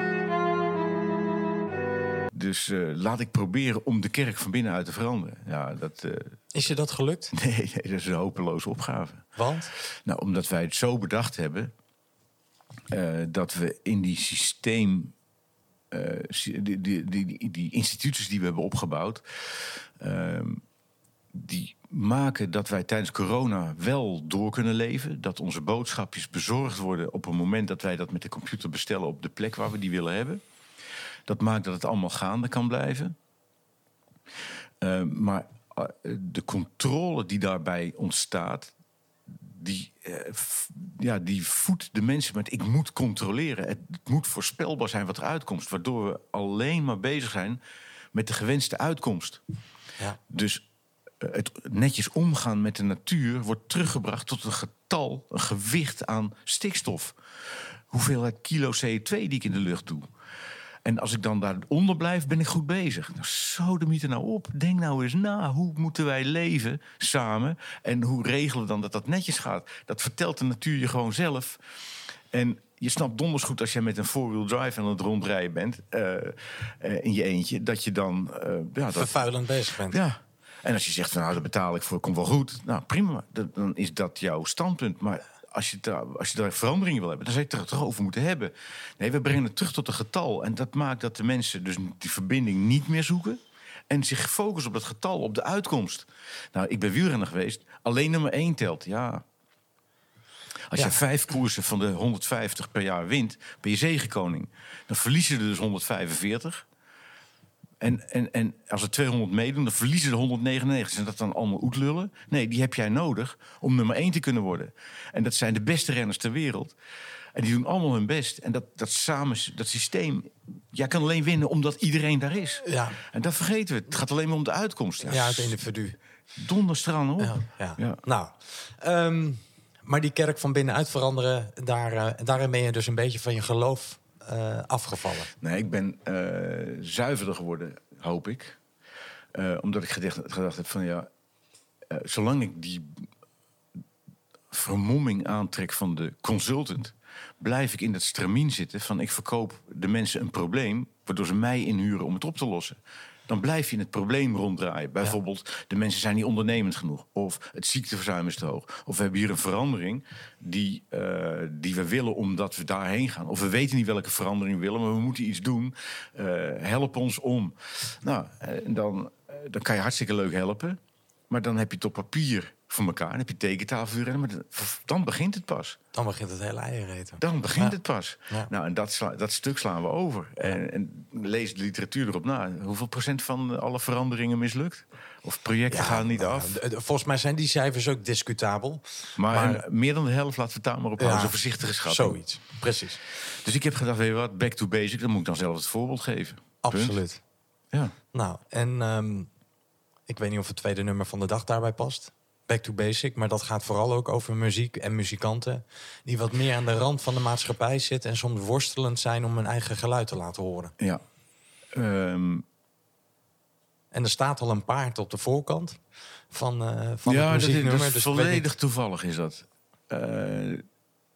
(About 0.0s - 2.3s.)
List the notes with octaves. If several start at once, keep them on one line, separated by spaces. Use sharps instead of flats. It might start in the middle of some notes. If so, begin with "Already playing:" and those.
Already playing: G#2 F3 G#3 F#4
F4
E4
G2 D#3 G3 B3 F#4